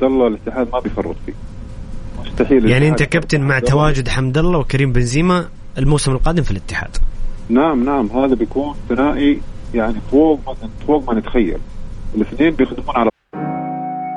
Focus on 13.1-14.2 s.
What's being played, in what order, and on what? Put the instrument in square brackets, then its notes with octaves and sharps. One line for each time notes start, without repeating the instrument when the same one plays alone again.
[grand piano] D#3 F#3 C4 [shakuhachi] F#5